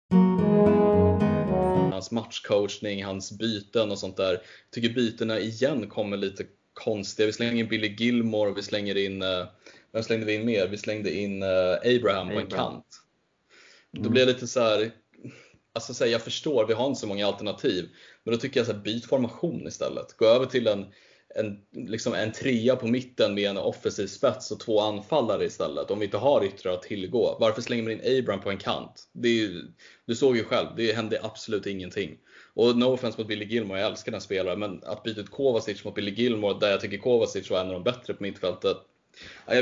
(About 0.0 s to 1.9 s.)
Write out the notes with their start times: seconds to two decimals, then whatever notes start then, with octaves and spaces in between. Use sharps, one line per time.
0.11 F#3 A#3
0.38 E3 G#3
0.66 B3 E4
0.93 F#2
1.20 D#3 G#3 B3 D#4
1.47 D#2 F#3
1.74 C#3 E3